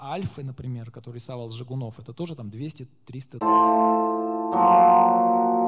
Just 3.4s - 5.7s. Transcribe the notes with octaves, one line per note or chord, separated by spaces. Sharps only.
A2 F4 A4 C5
F3 F#3 A#3